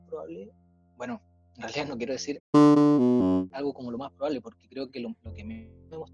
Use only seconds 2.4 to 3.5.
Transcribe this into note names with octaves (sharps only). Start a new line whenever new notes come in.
D3
D3
B2
F#2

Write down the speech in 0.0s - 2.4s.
probable, bueno, en realidad no quiero decir